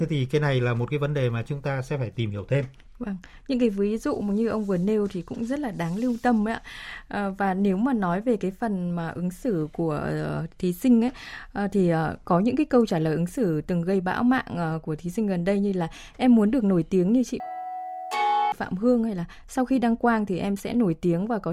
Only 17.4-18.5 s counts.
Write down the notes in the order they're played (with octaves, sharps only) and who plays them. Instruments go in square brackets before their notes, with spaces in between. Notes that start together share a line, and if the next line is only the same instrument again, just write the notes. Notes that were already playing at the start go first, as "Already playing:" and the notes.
Already playing: [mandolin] E4 E5 [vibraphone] F#5
[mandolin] B3 F#4 A4 [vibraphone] G#5